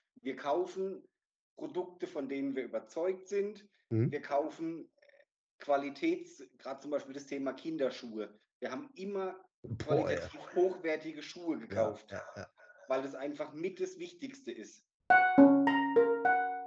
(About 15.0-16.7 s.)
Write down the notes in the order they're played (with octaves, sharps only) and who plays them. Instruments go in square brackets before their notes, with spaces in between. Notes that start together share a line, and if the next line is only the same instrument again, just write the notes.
[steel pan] F#5
C#4
A#5
A#4
F#5